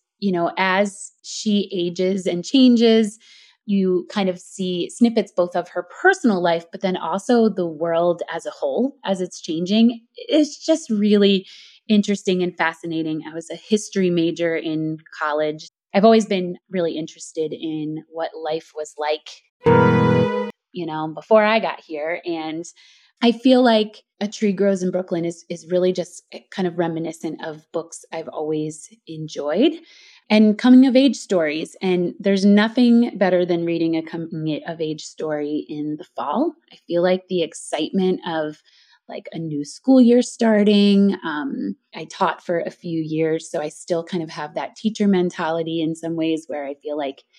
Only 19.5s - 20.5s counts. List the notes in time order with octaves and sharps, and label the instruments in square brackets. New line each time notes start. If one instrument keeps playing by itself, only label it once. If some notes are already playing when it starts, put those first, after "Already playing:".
[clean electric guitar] G2 B2 E3 [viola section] G#3 B4 [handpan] A#4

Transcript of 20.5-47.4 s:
you know, before I got here. And I feel like A Tree Grows in Brooklyn is, is really just kind of reminiscent of books I've always enjoyed and coming of age stories. And there's nothing better than reading a coming of age story in the fall. I feel like the excitement of like a new school year starting. Um, I taught for a few years, so I still kind of have that teacher mentality in some ways where I feel like